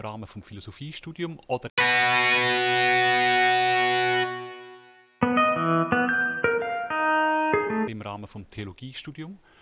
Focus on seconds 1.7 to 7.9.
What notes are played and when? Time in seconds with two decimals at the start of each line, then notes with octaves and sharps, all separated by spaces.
1.78 F#4 B4
5.23 B3
5.37 D#5
5.56 E3
5.92 B3
6.09 G6
6.44 A#4
6.62 F5
6.90 D#4
7.54 G#4
7.70 A3